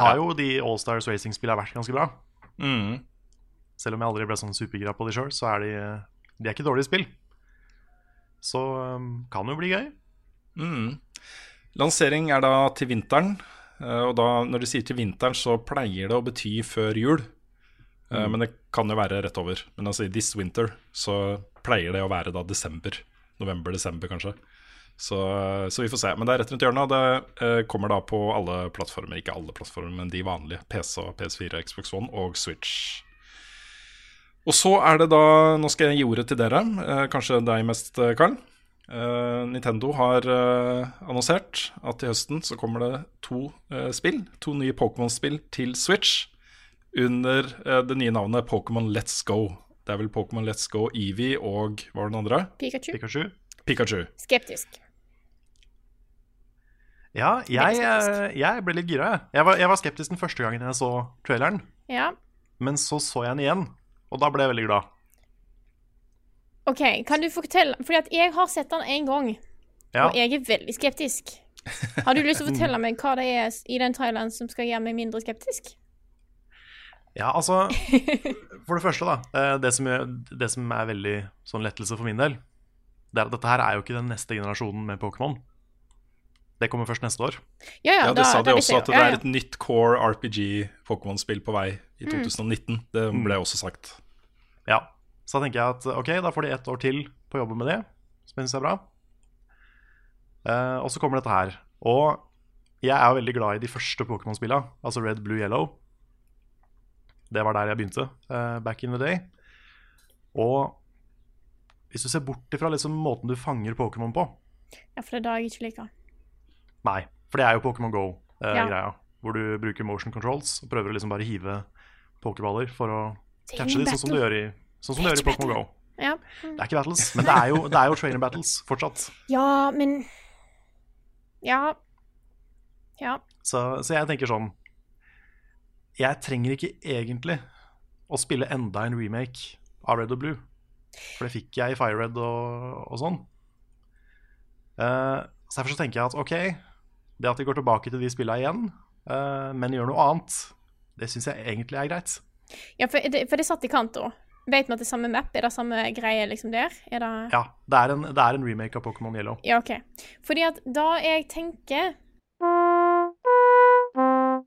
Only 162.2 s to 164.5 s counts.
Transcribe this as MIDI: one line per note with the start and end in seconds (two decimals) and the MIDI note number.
162.42 163.07 65
163.26 163.84 71
163.97 164.36 60